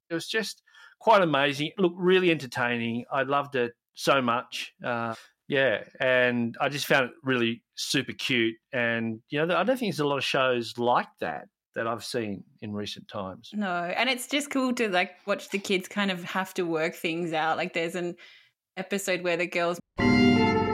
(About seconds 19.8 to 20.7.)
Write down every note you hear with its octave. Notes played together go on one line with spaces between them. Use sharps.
F#1 G#2 B2 F#3 B3 G4 F5
A4